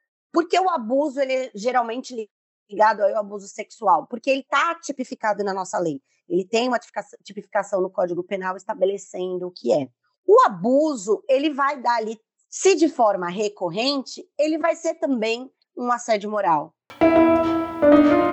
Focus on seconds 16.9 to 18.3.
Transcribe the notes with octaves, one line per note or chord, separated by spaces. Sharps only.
E4
E4
D4
D#4
F4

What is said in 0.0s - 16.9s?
Porque o abuso ele é geralmente ligado ao abuso sexual, porque ele está tipificado na nossa lei. Ele tem uma tipificação no Código Penal estabelecendo o que é. O abuso, ele vai dar ali, se de forma recorrente, ele vai ser também um assédio moral,